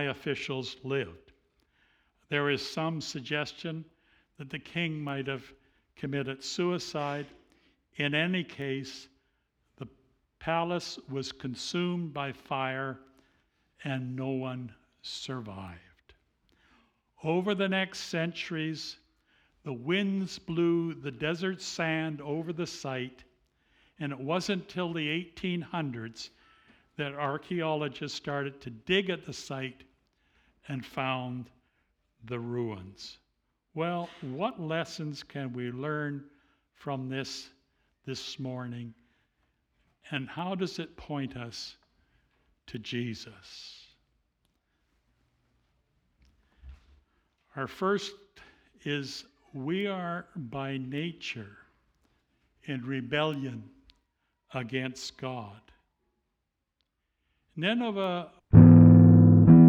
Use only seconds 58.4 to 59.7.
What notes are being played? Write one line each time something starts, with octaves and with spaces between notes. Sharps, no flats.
G#2 E3 B3
E3 B3